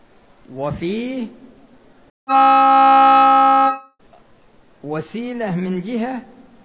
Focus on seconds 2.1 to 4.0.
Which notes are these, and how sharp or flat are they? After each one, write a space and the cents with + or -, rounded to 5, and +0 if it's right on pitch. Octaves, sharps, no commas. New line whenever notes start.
C#4 -45 E6 -40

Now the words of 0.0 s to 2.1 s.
وفيه